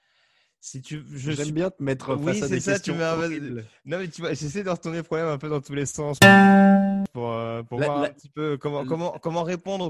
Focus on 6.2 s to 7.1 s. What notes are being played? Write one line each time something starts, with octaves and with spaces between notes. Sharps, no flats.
G3